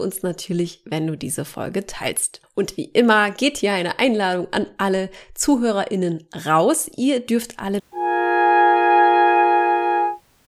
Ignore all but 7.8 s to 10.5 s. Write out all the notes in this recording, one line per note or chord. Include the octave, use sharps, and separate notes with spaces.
F4 G#4 A#4 G#5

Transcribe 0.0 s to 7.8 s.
uns natürlich, wenn du diese Folge teilst. Und wie immer geht hier eine Einladung an alle ZuhörerInnen raus. Ihr dürft alle